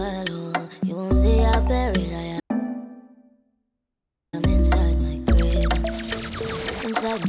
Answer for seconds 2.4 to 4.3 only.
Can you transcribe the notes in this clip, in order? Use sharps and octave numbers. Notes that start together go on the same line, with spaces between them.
A3 B3 C4 D5 G5